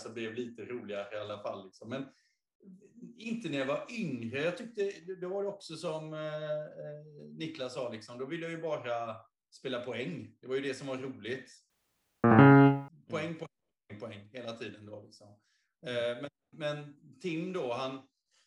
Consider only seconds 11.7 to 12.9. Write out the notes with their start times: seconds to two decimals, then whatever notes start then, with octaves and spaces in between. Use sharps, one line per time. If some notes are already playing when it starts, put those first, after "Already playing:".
12.24 A#2
12.31 A2
12.39 C#3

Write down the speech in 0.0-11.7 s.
så det blev lite roligare i alla fall. Liksom. Men inte när jag var yngre. Jag tyckte, det var det också som eh, eh, Niklas sa, liksom, då ville jag ju bara spela poäng. Det var ju det som var roligt.